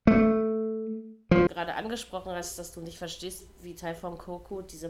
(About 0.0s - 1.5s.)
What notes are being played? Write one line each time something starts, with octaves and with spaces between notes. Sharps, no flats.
A3
F3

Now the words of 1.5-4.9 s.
gerade angesprochen hast, dass du nicht verstehst, wie Taifun Korkut diese